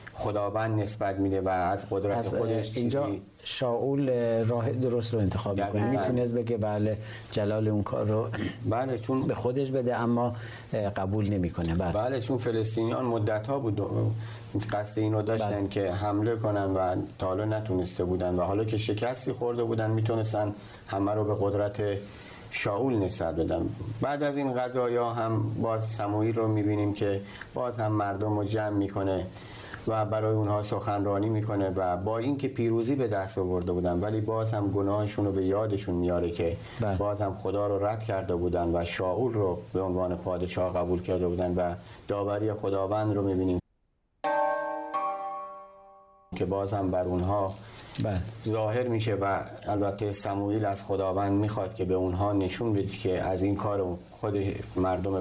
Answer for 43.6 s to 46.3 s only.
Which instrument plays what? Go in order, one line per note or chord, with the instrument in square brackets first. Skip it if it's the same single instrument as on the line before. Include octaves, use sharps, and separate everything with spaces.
[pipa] D#3 [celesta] D5 A5 G6
[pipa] G3 [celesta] C#6